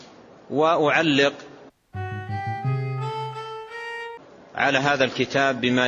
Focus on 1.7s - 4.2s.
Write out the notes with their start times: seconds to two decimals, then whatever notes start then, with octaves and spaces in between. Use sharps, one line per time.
1.94 G2 F#4
2.12 G#2
2.29 G#2 G4
2.47 A2
2.64 C3 G#4
2.99 A4
3.34 A4
3.70 A#4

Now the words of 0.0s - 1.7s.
وأعلق